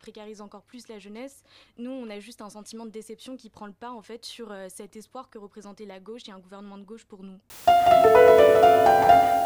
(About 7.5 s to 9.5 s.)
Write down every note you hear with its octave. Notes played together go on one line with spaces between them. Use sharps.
F5
F5
E5
A4
B4
E5
D5
E5
F5
G5
G5
F5